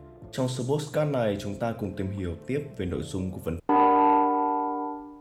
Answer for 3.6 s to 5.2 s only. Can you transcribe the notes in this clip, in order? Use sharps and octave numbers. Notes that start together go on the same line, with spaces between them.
D4 G4 A#4 F#5 A5 B5